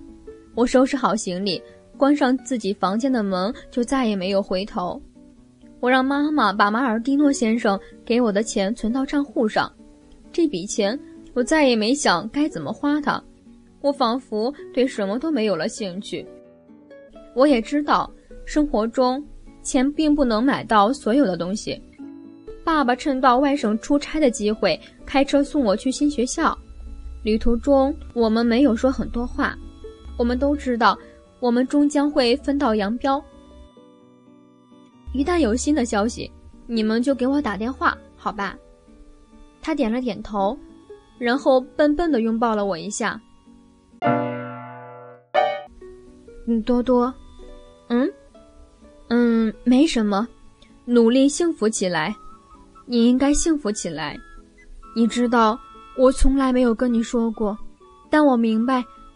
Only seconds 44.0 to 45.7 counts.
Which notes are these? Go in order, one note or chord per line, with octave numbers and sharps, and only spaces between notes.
B2 D4 F5
D5 D#5 F#5 G5